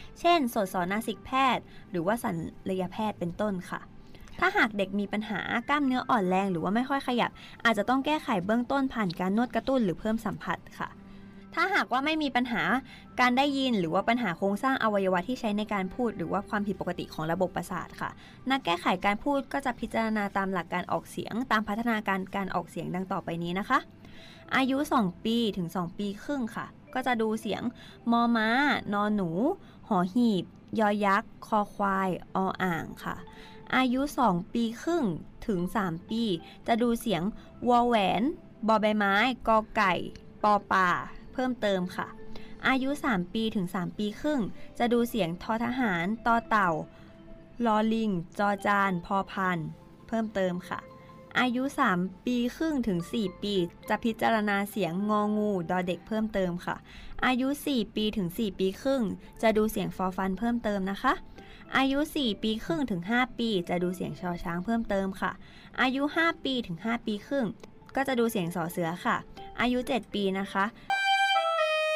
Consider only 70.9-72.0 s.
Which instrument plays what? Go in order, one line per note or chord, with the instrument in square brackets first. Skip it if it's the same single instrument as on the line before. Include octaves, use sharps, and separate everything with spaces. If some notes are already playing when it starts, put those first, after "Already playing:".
Already playing: [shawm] G5
E5
D#5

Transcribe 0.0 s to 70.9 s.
เช่นโสตศนาสิกแพทย์ หรือว่าศัลยแพทย์เป็นต้นค่ะถ้าหากเด็กมีปัญหากล้ามเนื้ออ่อนแรงหรือว่าไม่ค่อยขยับอาจจะต้องแก้ไขเบื้องต้นผ่านการนวดกระตุ้นหรือเพิ่มสัมผัสค่ะถ้าหากว่าไม่มีปัญหาการได้ยินหรือว่าปัญหาโครงสร้างอวัยวะที่ใช้ในการพูด หรือว่าความผิดปกติของระบบประสาทค่ะนักแก้ไขการพูดก็จะพิจารณาตามหลักการออกเสียง ตามพัฒนาการการออกเสียงดังต่อไปนี้นะคะ อายุ 2 ปีถึง 2 ปีครึ่งค่ะ ก็จะดูเสียง มอม้านอนหนูหอหีบยอยักษ์ คอควาย ออ่างค่ะ อายุ 2 ปีครึ่ง ถึง 3 ปี จะดูเสียงวอแหวนบอใบไม้กอไก่ปอป่าเพิ่มเติมค่ะ อายุ 3 ปีถึง 3 ปีครึ่ง จะดูเสียงทอทหาร ตอเต่าลอลิง จอจาน พอพันเพิ่มเติมค่ะอายุ 3 ปีครึ่งถึง 4 ปี จะพิจารณาเสียงงองูดอเด็กเพิ่มเติมค่ะ อายุ 4 ปีถึง 4 ปีครึ่ง จะดูเสียงฟอฟันเพิ่มเติมนะคะ อายุ 4 ปีครึ่งถึง 5 ปี จะดูเสียงชอช้างเพิ่มเติมค่ะ อายุ 5 ปีถึง 5 ปีครึ่ง ก็จะดูเสียงสอเสือค่ะ อายุ 7 ปีนะคะ